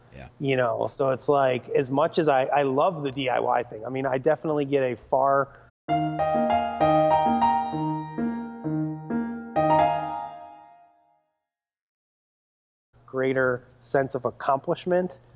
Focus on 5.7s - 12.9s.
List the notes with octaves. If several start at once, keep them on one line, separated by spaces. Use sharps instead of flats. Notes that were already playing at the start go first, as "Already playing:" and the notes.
D#3 F5
D#5 G5
A#3
F5 G#5
D#3 D#5 G5
G5 A#5
A#3
G5 A#5
D#3
A#3
D#3
A#3
D#3 D#5 G5
A#5
F5 G#5